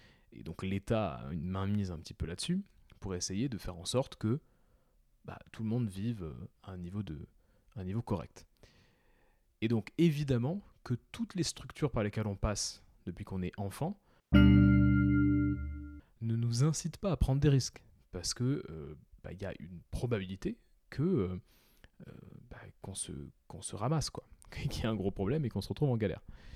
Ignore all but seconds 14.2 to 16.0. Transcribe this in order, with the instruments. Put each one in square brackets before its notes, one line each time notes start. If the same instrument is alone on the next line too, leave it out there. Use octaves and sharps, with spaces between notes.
[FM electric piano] D2 B2 G3 D4 F6 C7